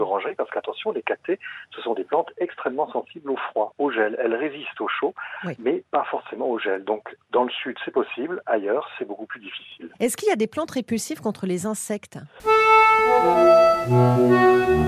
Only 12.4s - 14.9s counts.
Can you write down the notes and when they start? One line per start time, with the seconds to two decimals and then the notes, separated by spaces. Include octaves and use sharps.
12.46 A4
13.06 B3
13.20 F3
13.35 E5
13.85 B2
14.28 F#4
14.66 D#2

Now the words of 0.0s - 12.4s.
d'orangerie, parce qu'attention, les cactés, ce sont des plantes extrêmement sensibles au froid, au gel. Elles résistent au chaud, Oui. mais pas forcément au gel. Donc, dans le sud, c'est possible. Ailleurs, c'est beaucoup plus difficile. Est-ce qu'il y a des plantes répulsives contre les insectes?